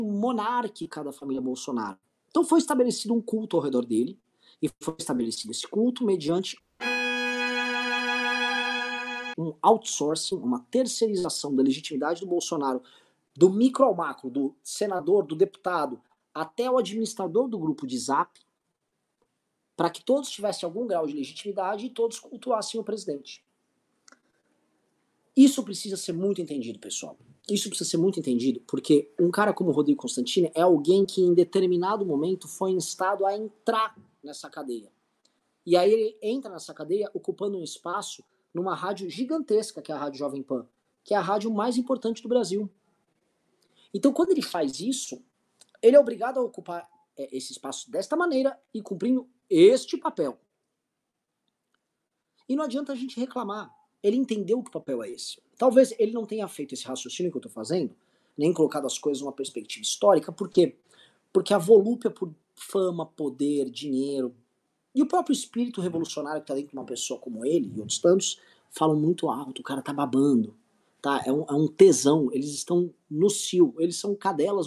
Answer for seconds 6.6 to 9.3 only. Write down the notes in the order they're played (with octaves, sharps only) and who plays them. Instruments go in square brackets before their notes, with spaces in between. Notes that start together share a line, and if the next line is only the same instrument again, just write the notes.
[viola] B3 G#5